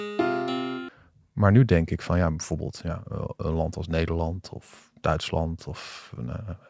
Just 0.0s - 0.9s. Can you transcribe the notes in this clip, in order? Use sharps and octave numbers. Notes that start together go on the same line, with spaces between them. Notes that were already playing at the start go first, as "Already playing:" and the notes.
Already playing: G#3
C3 F4
C4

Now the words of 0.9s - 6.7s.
Maar nu denk ik van ja, bijvoorbeeld ja, een land als Nederland of Duitsland of nou,